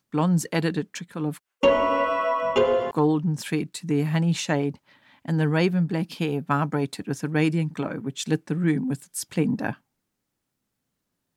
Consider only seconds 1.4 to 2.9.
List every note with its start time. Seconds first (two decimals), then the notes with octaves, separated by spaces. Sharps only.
1.63 C#4 A#4 B4 C#5 E5 C#6
2.56 F4 G#4 B4 C5